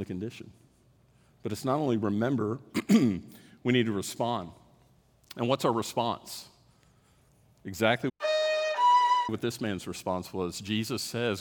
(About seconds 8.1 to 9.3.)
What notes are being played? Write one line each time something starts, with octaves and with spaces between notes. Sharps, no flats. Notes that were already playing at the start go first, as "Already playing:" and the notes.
D#5
B5